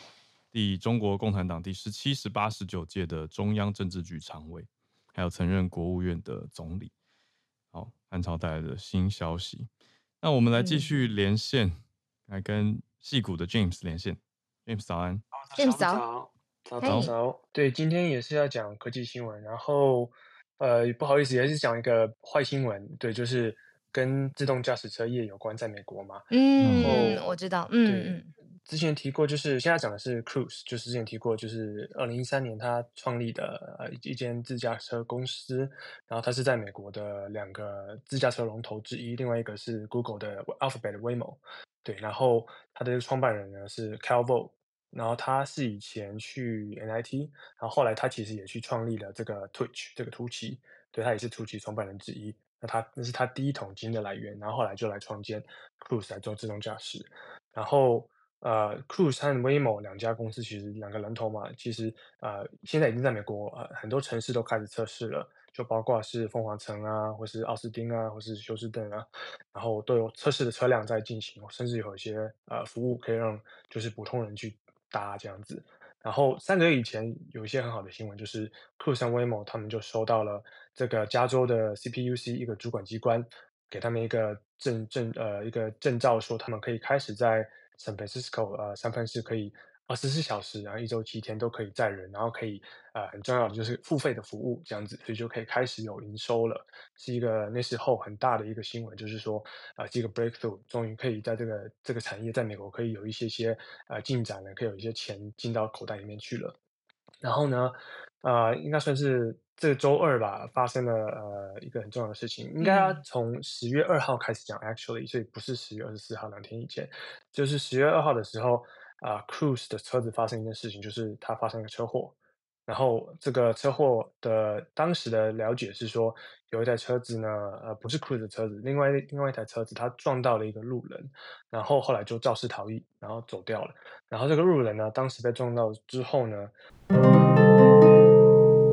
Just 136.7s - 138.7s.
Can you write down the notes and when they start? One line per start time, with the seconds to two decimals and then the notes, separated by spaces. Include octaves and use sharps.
136.90 C3 D#3 G3
137.03 C4
137.13 D#4
137.36 A4
137.58 C4
137.82 D#4